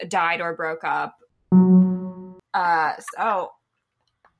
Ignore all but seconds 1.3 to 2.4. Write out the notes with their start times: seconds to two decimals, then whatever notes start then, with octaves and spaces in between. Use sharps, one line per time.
1.52 F#3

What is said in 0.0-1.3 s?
died or broke up.